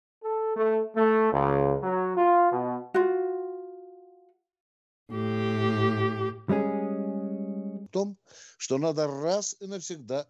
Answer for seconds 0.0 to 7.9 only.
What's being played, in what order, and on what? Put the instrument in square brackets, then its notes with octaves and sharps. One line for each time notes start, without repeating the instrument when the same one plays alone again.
[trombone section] A4
A3
A3
C#2
F#3
F4
B2
[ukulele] F4 F#4
[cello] A2 G4
[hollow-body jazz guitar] G3 G#3 C#4 G#4